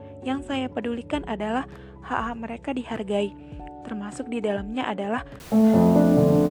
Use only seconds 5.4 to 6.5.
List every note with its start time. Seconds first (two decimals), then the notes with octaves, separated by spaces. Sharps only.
5.52 A3
5.74 F2
5.96 D4
6.17 D3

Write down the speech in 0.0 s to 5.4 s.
Yang saya pedulikan adalah hak-hak mereka dihargai. Termasuk di dalamnya adalah